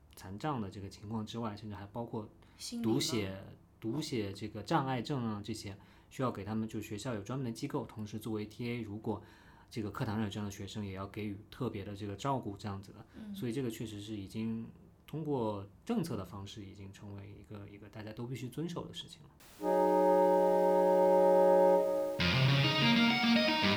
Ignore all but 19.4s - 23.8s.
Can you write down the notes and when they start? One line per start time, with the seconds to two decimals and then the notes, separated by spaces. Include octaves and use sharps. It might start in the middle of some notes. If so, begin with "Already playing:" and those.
19.62 F#3 D#4 G#4
22.20 F2
22.34 C3
22.48 C#3
22.64 D#4
22.81 A#3
22.96 A#3
23.11 F#5
23.23 A#3
23.36 D#5
23.49 D#4
23.63 G2